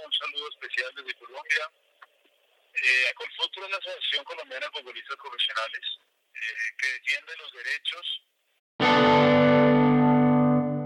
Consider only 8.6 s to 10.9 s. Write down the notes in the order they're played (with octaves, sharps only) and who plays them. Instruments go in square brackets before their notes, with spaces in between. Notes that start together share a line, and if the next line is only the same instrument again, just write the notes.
[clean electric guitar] D3 B3 D4 A4